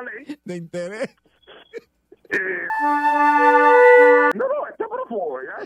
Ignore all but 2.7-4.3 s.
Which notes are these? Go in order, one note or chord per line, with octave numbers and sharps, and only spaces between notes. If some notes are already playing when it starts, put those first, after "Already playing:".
Already playing: A5
D4
D4
B4
B4
D4